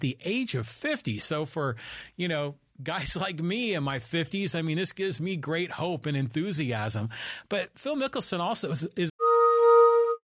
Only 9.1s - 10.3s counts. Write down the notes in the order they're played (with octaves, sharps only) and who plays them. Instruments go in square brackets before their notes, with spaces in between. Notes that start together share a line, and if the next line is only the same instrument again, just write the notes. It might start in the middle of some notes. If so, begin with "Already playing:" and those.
[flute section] A#4 D#6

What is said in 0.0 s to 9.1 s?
the age of 50. So for, you know, guys like me in my 50s. I mean, this gives me great hope and enthusiasm. But Phil Mickelson also is, is